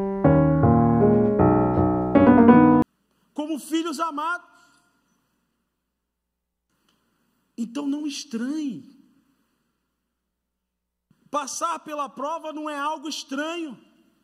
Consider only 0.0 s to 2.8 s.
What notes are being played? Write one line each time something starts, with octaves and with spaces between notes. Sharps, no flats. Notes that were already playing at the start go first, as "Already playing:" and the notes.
Already playing: G3
D#2 C#4
A#2
G#3
B1
B1
G2 C#4
B3
A#3
D#3 B3